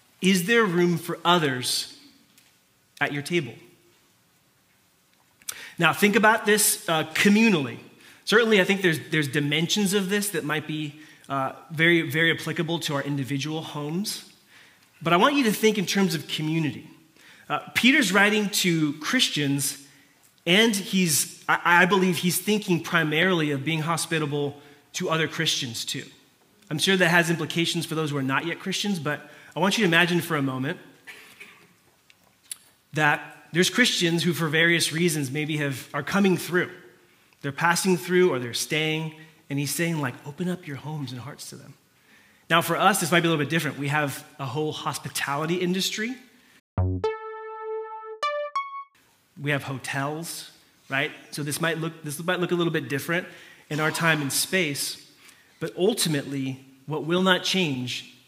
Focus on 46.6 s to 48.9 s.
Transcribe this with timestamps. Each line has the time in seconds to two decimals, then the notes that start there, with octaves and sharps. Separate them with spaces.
46.78 F#2
47.04 A4
48.23 D5
48.55 C#6